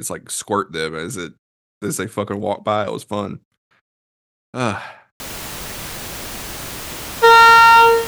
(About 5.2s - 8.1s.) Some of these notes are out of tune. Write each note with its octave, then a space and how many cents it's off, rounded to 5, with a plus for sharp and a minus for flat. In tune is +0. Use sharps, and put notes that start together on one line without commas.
A#4 -25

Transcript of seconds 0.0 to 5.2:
It's like squirt them as it as they fucking walk by. It was fun. Ah,